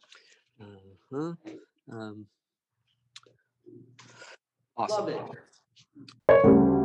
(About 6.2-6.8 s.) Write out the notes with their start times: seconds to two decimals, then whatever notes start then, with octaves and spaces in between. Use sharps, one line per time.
6.29 C#5
6.44 D2 C#3 G3